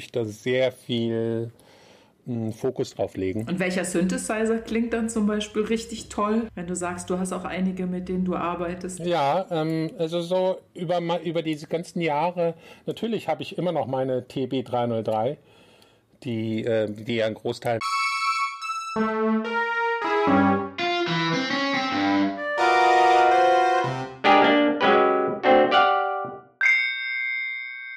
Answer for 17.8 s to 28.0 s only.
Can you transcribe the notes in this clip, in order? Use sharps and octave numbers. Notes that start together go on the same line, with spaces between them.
C#6 E6 C#7 D7
E6
A3
A#4
E4 G#4
G2 G3 C#4
F4
E3
C4
C#4
C4
G2
D5
F4 F#4 A#4 B4 D#5 D6
C5
C3
G#3 D4 G4 G#4 A#4
A#3 D4
F#3 G#3 C#4 G4 B4
A3 C4 D4 F#4
G4 D5 F5 F#5
G6 C7 C#7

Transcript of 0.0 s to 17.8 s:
ich da sehr viel hm, Fokus drauf legen. Und welcher Synthesizer klingt dann zum Beispiel richtig toll, wenn du sagst, du hast auch einige, mit denen du arbeitest? Ja, ähm, also so über, über diese ganzen Jahre, natürlich habe ich immer noch meine TB303, die, äh, die ja einen Großteil